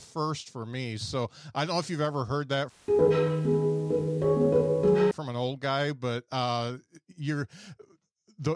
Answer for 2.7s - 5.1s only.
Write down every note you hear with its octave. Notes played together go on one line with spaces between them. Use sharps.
G#4
D#3 B4
B3 D#4 G#4
D#3 B4
G#4 C#5
B3 D#4
B4
F#3 G#4